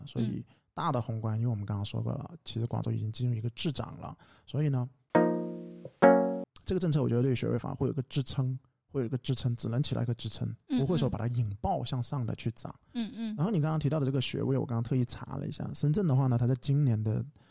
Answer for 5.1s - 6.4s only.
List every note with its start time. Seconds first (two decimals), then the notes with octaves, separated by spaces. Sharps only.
5.15 F3 A#3 D#4
6.02 F#3 A#3 C#4